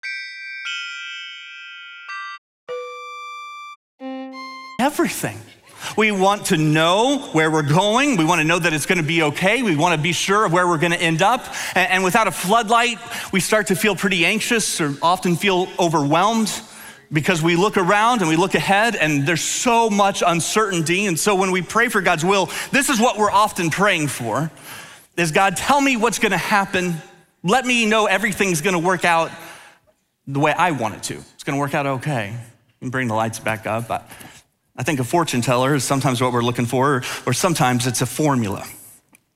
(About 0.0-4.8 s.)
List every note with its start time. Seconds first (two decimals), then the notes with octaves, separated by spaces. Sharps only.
0.03 G6 B6 C#7 D7
0.65 F6 C#7 D#7 E7 F#7 G7
2.09 D6 G6 B6
2.69 B4 D6
4.01 C4
4.34 C6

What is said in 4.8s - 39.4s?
everything. We want to know where we're going. We want to know that it's going to be okay. We want to be sure of where we're going to end up. And, without a floodlight, we start to feel pretty anxious or often feel overwhelmed because we look around and we look ahead and there's so much uncertainty. And so when we pray for God's will, this is what we're often praying for is God, tell me what's going to happen. Let me know everything's going to work out the way I want it to. It's going to work out okay. And bring the lights back up. I think a fortune teller is sometimes what we're looking for, or sometimes it's a formula